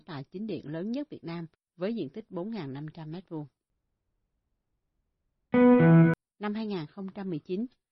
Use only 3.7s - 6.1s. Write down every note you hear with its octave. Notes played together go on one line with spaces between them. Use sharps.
B3
E3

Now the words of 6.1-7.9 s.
Năm 2019,